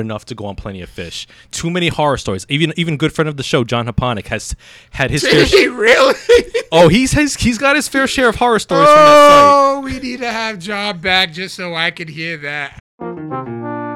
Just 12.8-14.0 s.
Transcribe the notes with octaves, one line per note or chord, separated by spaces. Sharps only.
F3 A#3
D#3
C3 C4
A#2
D4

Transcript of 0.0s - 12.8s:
enough to go on Plenty of Fish. Too many horror stories. Even even good friend of the show, John Haponic, has had his fair. Did sh- he really? oh, he's his, he's got his fair share of horror stories from that Oh, we need to have John back just so I can hear that.